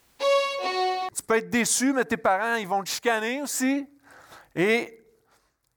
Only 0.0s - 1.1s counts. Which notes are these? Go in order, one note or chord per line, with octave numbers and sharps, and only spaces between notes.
C#5
F#4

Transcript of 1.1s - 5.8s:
peux être déçu, mais tes parents, ils vont te chicaner aussi. Et